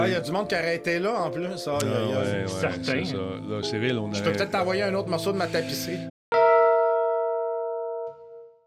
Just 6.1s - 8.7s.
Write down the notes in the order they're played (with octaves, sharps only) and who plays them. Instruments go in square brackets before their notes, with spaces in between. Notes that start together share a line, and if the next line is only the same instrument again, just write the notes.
[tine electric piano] A#4 E5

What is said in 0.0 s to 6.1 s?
Ah, il y a du monde qui aurait été là en plus. Ah, Ah, aïe, aïe, aïe. ouais, ouais, Certain. c'est ça. Là, Cyril, on Je peux peut-être t'envoyer un autre morceau de ma tapisserie.